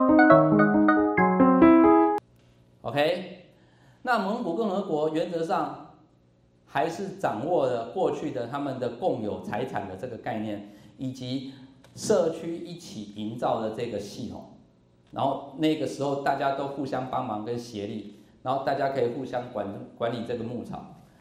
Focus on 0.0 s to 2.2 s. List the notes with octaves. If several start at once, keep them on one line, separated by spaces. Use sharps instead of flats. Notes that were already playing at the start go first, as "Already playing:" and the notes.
Already playing: C4 C5 D#5
D#4
F#5
D#3 C#5 E5
G#3
D#5 F#5
D#4
D#5 F#5
G#4
F#3 G#5 C6
C4
E4
G#4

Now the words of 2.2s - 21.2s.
OK，那蒙古共和国原则上还是掌握了过去的他们的共有财产的这个概念，以及社区一起营造的这个系统。然后那个时候大家都互相帮忙跟协力，然后大家可以互相管管理这个牧场。